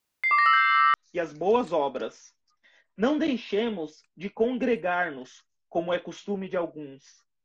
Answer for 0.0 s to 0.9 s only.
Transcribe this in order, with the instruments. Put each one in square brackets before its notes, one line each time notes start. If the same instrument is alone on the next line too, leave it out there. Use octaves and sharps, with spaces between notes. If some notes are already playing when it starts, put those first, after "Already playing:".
[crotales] C7
D6
A#6
E6
G6